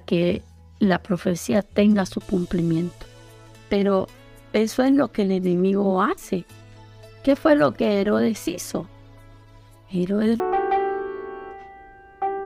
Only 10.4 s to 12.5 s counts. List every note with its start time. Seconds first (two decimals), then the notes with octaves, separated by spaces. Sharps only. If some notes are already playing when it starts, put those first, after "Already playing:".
Already playing: F#4 A4
10.52 G4
10.71 G4
12.22 G4